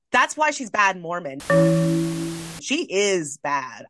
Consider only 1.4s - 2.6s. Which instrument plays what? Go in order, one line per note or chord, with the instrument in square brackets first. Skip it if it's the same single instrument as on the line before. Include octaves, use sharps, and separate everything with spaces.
[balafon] E3 [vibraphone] C#4 E4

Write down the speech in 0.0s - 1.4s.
That's why she's bad Mormon.